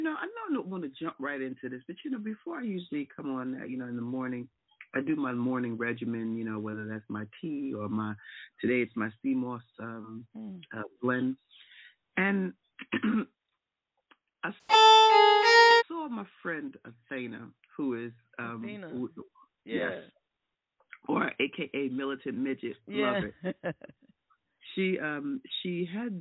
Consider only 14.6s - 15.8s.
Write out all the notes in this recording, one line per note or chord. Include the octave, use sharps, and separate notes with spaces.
A4
G#4
A#4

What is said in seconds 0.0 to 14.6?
know, I don't want to jump right into this, but you know, before I usually come on, uh, you know, in the morning, I do my morning regimen. You know, whether that's my tea or my today it's my sea moss um, mm, uh, blend, and I